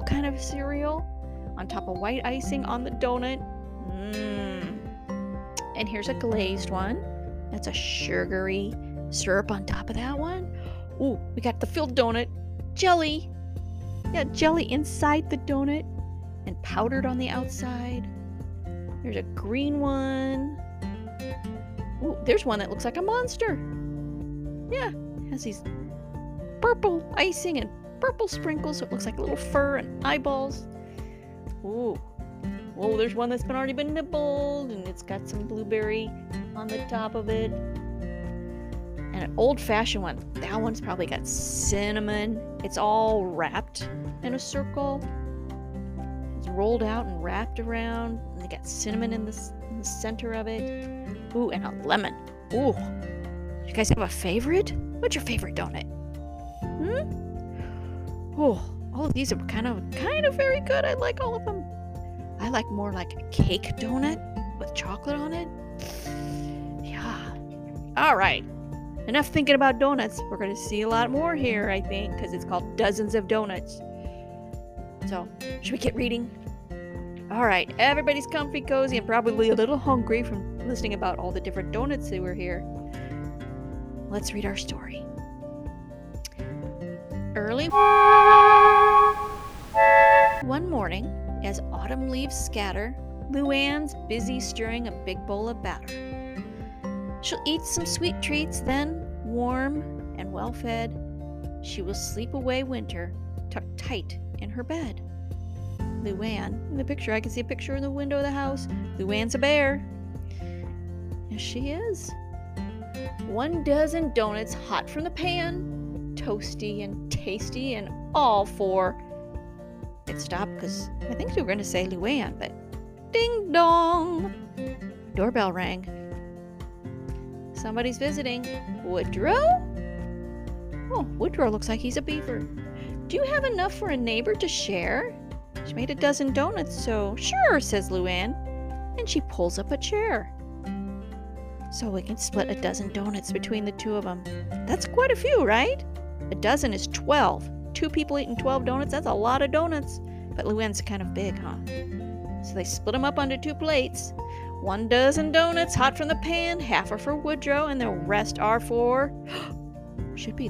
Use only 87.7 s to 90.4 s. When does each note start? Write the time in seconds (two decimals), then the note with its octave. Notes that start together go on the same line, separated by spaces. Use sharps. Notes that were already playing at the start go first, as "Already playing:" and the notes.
87.71 G#4 G5 G#5 C#6
89.74 C#5 E5 A5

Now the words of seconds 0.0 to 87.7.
kind of cereal on top of white icing on the donut. Mmm. And here's a glazed one. That's a sugary syrup on top of that one. Ooh, we got the filled donut. Jelly. Yeah, jelly inside the donut and powdered on the outside. There's a green one. Ooh, there's one that looks like a monster. Yeah, has these purple icing and purple sprinkles, so it looks like little fur and eyeballs. Ooh. Whoa, there's one that's been already been nibbled, and it's got some blueberry on the top of it. And an old-fashioned one. That one's probably got cinnamon. It's all wrapped in a circle rolled out and wrapped around. And they got cinnamon in the, in the center of it. Ooh, and a lemon. Ooh. You guys have a favorite? What's your favorite donut? Hmm? Oh, all of these are kind of kind of very good. I like all of them. I like more like a cake donut with chocolate on it. Yeah. All right. Enough thinking about donuts. We're going to see a lot more here, I think, because it's called Dozens of Donuts. So, should we get reading? All right, everybody's comfy, cozy, and probably a little hungry from listening about all the different donuts that were here. Let's read our story. Early